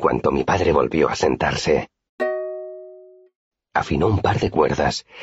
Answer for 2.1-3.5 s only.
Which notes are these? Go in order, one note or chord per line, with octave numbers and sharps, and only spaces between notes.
F#4 D#5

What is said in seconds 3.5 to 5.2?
Afinó un par de cuerdas,